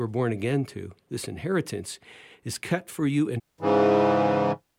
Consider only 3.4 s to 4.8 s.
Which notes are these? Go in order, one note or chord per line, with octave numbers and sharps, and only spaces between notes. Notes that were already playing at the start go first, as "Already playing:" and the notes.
G#2 C#3 E3